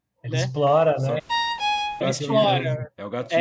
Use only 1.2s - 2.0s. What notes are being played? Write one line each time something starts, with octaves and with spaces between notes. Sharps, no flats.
A#5
G#5